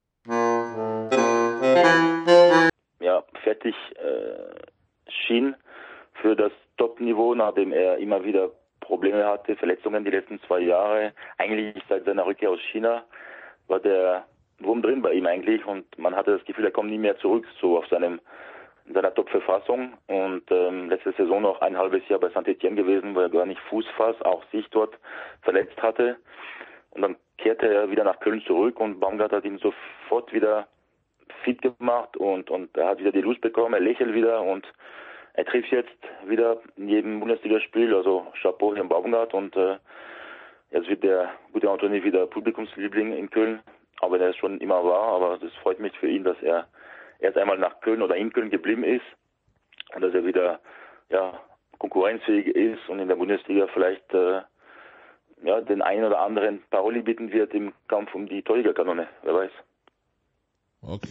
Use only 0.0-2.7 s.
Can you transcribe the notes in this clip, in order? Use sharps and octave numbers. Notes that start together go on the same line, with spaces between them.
A#2
A2
C3
A#2
C3
F3
E3
F3
E3